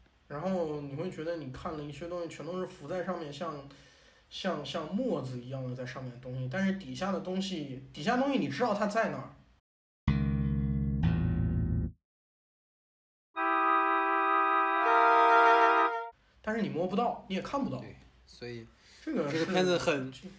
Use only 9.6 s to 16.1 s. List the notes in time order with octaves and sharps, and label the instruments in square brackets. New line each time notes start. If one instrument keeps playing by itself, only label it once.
[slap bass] C#2 D#3
A1 E2 G2 A#2
[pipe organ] E4 G4 D#6
[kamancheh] A#4 F5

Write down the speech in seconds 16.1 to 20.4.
但是你摸不到，你也看不到。对所以这个这个片子很